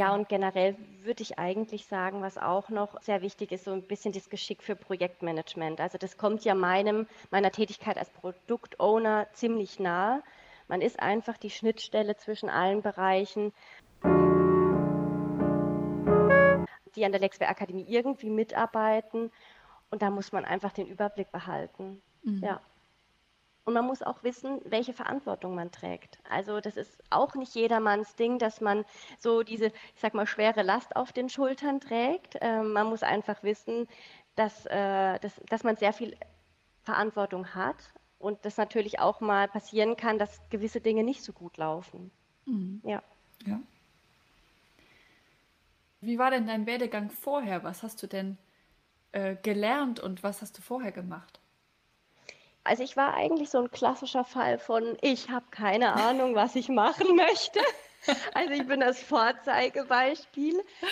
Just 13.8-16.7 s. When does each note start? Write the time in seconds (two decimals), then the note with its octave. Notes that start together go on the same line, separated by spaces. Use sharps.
14.04 F2 D3 G#3 D4 F4 F#4
14.71 F2 D3 G#3 D4 F4
15.39 F2 D3 G#3 D4 F4
16.07 F2 D3 G#3 D4 F4 G#4
16.29 C#5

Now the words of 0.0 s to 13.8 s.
Ja, und generell würde ich eigentlich sagen, was auch noch sehr wichtig ist, so ein bisschen das Geschick für Projektmanagement. Also das kommt ja meinem, meiner Tätigkeit als Produktowner ziemlich nahe. Man ist einfach die Schnittstelle zwischen allen Bereichen